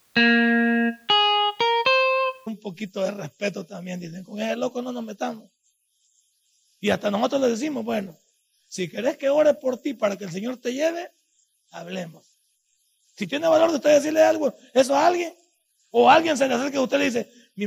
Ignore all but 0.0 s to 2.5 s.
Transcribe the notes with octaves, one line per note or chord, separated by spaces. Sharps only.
A#3
G#4
A#4
C5